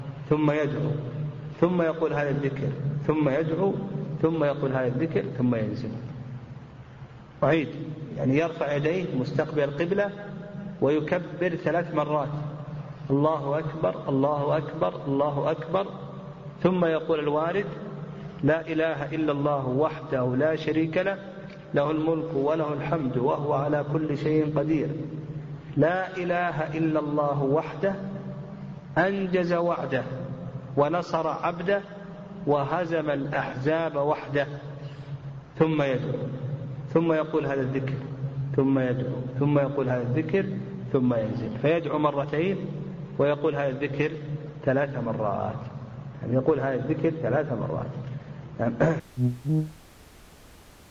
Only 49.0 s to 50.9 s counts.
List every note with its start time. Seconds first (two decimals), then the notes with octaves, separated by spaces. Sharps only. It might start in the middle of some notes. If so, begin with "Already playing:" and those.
49.16 B2
49.44 C#3
49.49 D#3